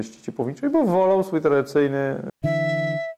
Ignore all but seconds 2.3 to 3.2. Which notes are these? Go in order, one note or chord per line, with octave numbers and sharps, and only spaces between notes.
D3 E3 E5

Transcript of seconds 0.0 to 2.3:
do sieci ciepłowniczej, bo wolą swój tradycyjny